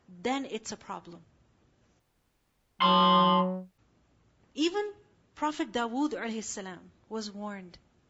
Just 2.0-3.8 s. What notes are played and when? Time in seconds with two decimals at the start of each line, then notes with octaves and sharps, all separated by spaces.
2.82 F#3 A5 C6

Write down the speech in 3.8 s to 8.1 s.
Even Prophet Dawood alayhi was warned